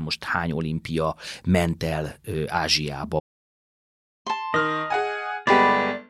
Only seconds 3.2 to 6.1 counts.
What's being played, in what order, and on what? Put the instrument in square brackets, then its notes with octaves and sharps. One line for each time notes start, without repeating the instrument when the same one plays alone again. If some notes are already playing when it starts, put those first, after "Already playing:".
[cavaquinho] A5 C6
[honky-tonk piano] D#3 F6 [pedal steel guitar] D#5
[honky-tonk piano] G#4 F#5 G#5
[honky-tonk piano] G1 G#3 B3 [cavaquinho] G4 B5 [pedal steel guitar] D5